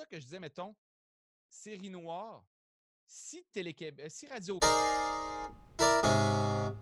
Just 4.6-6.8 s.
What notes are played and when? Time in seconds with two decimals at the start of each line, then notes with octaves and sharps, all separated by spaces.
4.62 D#4 G#4 A#4 C5 D5
5.79 E4 A#4 D5
6.03 G#2 C3 C#4